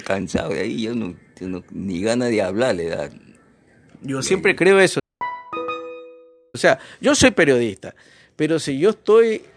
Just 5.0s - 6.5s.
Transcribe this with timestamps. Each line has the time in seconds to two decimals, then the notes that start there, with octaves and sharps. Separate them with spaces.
5.21 B5
5.53 E4 B4 D#6
5.68 D#6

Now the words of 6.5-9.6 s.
O sea, yo soy periodista, pero si yo estoy